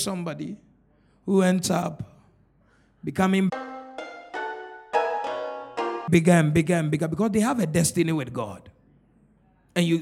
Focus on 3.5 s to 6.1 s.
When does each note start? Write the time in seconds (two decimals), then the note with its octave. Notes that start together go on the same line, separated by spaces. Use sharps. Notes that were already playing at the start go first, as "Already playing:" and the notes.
3.52 C4
3.98 F5
4.34 F#4 A4 F#5
4.93 B3 A#4 E5 G#5
5.24 B2 C#4
5.77 A#3 F4 G4